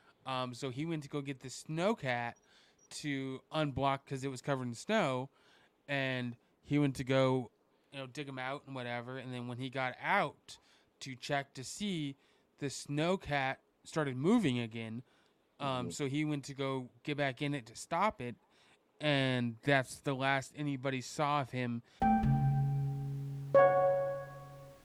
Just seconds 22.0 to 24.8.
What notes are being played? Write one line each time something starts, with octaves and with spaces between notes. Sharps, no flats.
A3 G5
C#3
C#5 F#5